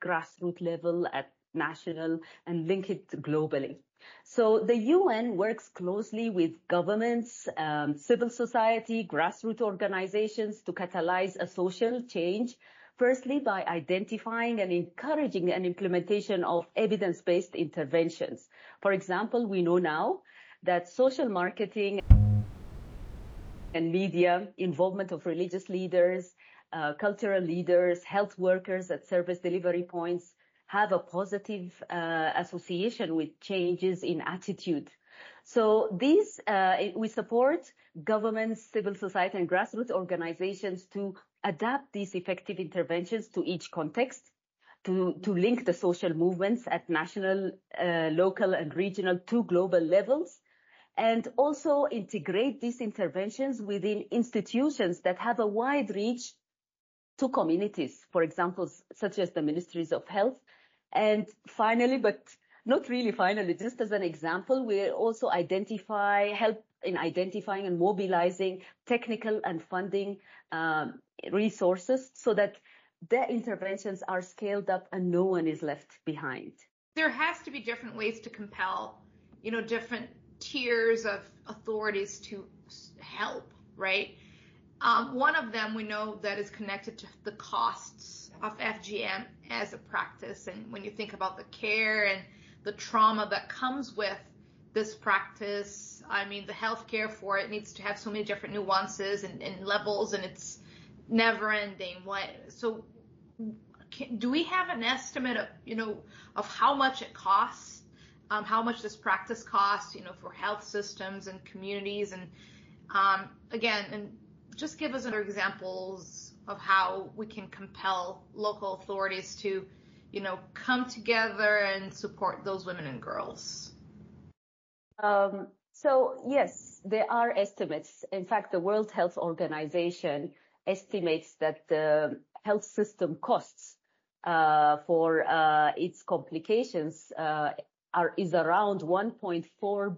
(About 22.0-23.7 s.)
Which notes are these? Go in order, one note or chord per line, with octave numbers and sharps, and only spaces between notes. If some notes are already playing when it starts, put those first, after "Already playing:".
G#2